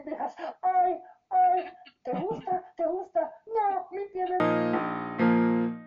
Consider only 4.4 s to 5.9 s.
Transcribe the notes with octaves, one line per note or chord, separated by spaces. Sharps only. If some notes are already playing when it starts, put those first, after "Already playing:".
Already playing: A#2 F3 A#3 D#4 D#5
A#1
A#2 F3 A#3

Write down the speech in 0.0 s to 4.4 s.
me dejas, ay, ay, ¿te gusta? ¿Te gusta? No, mi pie me